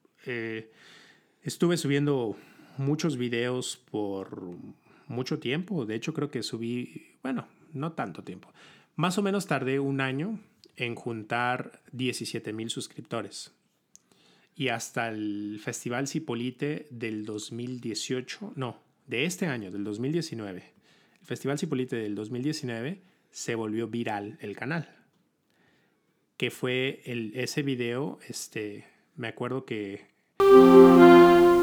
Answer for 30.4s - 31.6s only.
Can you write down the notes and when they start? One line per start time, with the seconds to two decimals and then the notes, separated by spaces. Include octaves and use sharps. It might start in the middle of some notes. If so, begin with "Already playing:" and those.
Already playing: G4
30.50 F3 C4
30.97 F4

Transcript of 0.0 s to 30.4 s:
eh, estuve subiendo muchos videos por mucho tiempo. De hecho, creo que subí, bueno, no tanto tiempo. Más o menos tardé un año en juntar 17 mil suscriptores y hasta el Festival Cipolite del 2018, no, de este año, del 2019, el Festival Cipolite del 2019 se volvió viral el canal. Que fue el, ese video, este, me acuerdo que